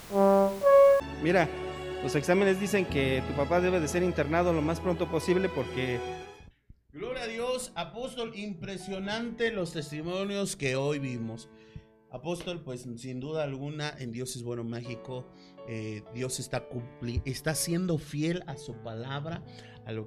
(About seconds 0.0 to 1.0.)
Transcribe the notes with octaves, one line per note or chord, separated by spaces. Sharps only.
G3
C#5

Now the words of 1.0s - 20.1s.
mira, los exámenes dicen que tu papá debe de ser internado lo más pronto posible porque Gloria a Dios, apóstol, impresionante los testimonios que hoy vimos. Apóstol, pues sin duda alguna en Dios es bueno México, eh, Dios está, cumpli- está siendo fiel a su palabra, a lo